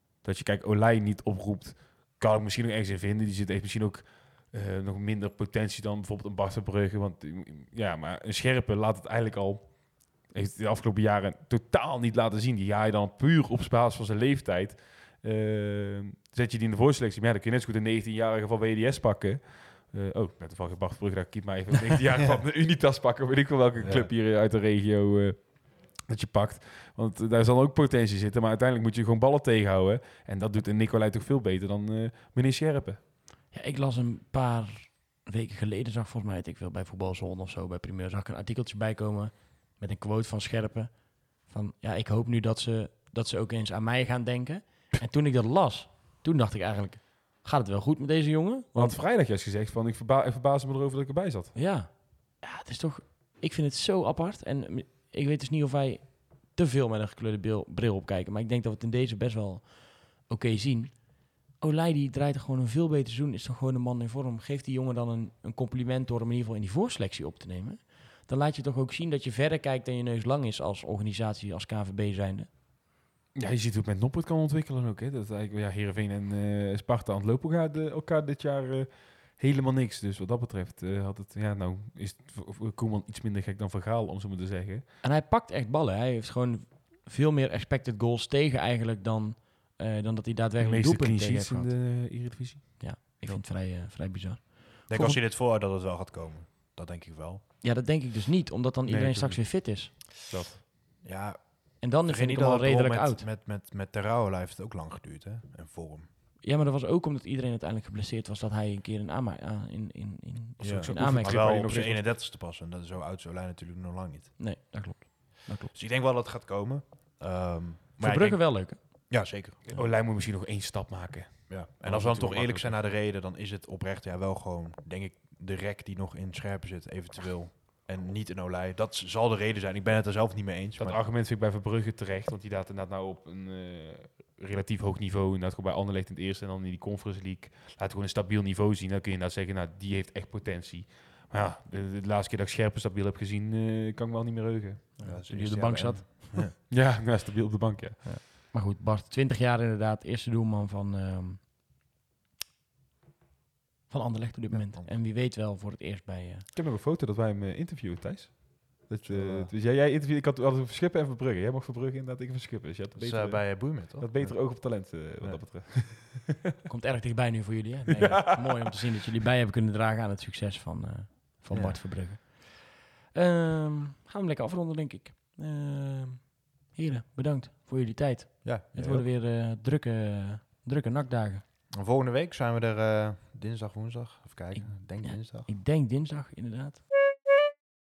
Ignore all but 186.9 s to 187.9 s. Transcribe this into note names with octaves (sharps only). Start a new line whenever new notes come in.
C#5
C#5
D5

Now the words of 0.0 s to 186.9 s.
Dat je, kijk, Olij niet oproept, kan ik misschien nog ergens in vinden. Die zit, heeft misschien ook eh, nog minder potentie dan bijvoorbeeld een Bart Verbrugge. Want eh, ja, maar een scherpe laat het eigenlijk al, heeft de afgelopen jaren totaal niet laten zien. Die ga dan puur op basis van zijn leeftijd. eh, zet je die in de voorselectie, maar ja, dan kun je net zo goed een 19-jarige van WDS pakken. Eh, oh, met toevallig Bart Brugge, daar kiep maar even een 19-jarige van de Unitas pakken. Weet ik wel welke Ja. club hier uit de regio eh, dat je pakt. Want eh, daar zal ook potentie zitten, maar uiteindelijk moet je gewoon ballen tegenhouden. En dat doet een Nicolai toch veel beter dan eh, meneer Scherpen. Ja, ik las een paar weken geleden, zag volgens mij, ik veel, bij Voetbalzone of zo, bij Primeur, zag ik een artikeltje bijkomen met een quote van Scherpen. Van, ja, ik hoop nu dat ze, dat ze ook eens aan mij gaan denken. En toen ik dat las, toen dacht ik eigenlijk, gaat het wel goed met deze jongen? Want Want vrijdag juist gezegd van ik, verba ik verbaasde me erover dat ik erbij zat. ja, ja, het is toch, ik vind het zo apart. En ik weet dus niet of wij te veel met een gekleurde bril, op kijken. Maar ik denk dat we het in deze best wel oké zien. Olij die draait er gewoon een veel beter seizoen. Is toch gewoon een man in vorm. Geeft die jongen dan een, een compliment door hem in ieder geval in die voorselectie op te nemen. Dan laat je toch ook zien dat je verder kijkt dan je neus lang is als organisatie, als KVB zijnde. Ja, je ziet hoe het met Noppert kan ontwikkelen ook. Hè? Dat eigenlijk ja, Heerenveen en eh, Sparta aan het lopen gaat eh, elkaar dit jaar eh, helemaal niks. Dus wat dat betreft eh, had het, ja, nou is het voor- voor Koeman iets minder gek dan Vergaal, om zo maar te zeggen. En hij pakt echt ballen. Hij heeft gewoon veel meer expected goals tegen eigenlijk dan, eh, dan dat hij De daadwerkelijk meeste doelpunten tegen heeft in gehad. de Eredivisie. Ik vind het vrij, vrij bizar. Ik denk als je dit voorhoudt dat het wel gaat komen. Dat denk ik wel. Ja, dat denk ik dus niet, omdat dan iedereen straks weer fit is. Dat. Ja, En dan hem dat al het redelijk met, oud. Met, met, met Terrouwen heeft het ook lang geduurd, hè? En vorm. Ja, maar dat was ook omdat iedereen uiteindelijk geblesseerd was dat hij een keer in, aanma- ah, in, in, in, Ja. in aanmerking wel op zijn zegt- 31ste pas. En dat is zo oud, zo lijn natuurlijk nog lang niet. Nee, dat klopt. Dat klopt. Dus ik denk wel dat het gaat komen. Ehm, maar Voor denk- wel leuk, hè? Ja, zeker. Olij moet misschien nog één stap maken. Ja. En als is we dan toch eerlijk zijn naar de reden, dan is het oprecht ja, wel gewoon, denk ik, de rek die nog in scherpen zit, eventueel. En niet een olij. Dat zal de reden zijn. Ik ben het er zelf niet mee eens. Dat maar- argument vind ik bij Verbrugge terecht, want die daalt inderdaad nou op een eh, relatief hoog niveau. Inderdaad gewoon bij Anderlecht in het eerste en dan in die Conference League. Laat gewoon een stabiel niveau zien. Dan kun je inderdaad zeggen, nou, die heeft echt potentie. Maar ja, de, de laatste keer dat ik Scherpen stabiel heb gezien, eh, kan ik wel niet meer heugen. Ja, Ja, toen op de bank zat. Ja, nou, stabiel op de bank, ja. Maar goed, Bart, 20 jaar inderdaad, eerste doelman van, ehm van Anderlecht op dit Ja, moment. Anderlecht. En wie weet wel voor het eerst bij... eh, Ik heb nog een foto dat wij hem eh, interviewen, Thijs. Dat, eh, eh. dus jij, jij interviewde, ik had altijd Verschippen en Verbrugge. Jij mag Verbrugge inderdaad, ik Verschippen. Dus je had beter, eh, bij Boeimet, toch? dat beter oog op talent, wat Ja. dat betreft. Komt erg dichtbij nu voor jullie. Hè? Nee, ja, mooi om te zien dat jullie bij hebben kunnen dragen aan het succes van, eh, van Ja. Bart Verbrugge. Ehm, gaan we hem lekker afronden, denk ik. Ehm, heren, bedankt voor jullie tijd. Ja. Het worden weer drukke, drukke nakdagen. En Volgende week zijn we er eh, dinsdag, woensdag. Even kijken. Ik denk ja. dinsdag. Ik denk dinsdag, inderdaad.